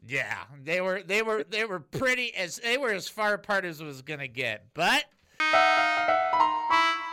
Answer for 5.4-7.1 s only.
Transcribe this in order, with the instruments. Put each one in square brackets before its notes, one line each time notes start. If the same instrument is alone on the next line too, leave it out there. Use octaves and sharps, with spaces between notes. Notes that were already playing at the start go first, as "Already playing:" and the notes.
Already playing: [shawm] D#4
[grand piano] E5 F#5
F5
F5
E5 F#5
B5
A#5 C6
[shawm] E4 [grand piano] B5 C#6